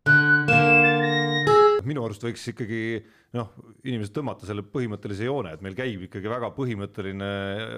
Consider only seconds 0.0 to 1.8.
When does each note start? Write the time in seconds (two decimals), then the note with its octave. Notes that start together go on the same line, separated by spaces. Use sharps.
0.06 D3 F#6
0.48 D3 A#3 E7
0.83 A6
1.02 A#6
1.47 G#4 E6